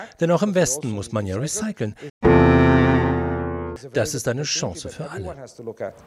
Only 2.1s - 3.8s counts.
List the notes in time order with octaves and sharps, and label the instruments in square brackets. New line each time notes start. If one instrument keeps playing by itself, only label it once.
[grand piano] E2 [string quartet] C3 [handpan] F4 A4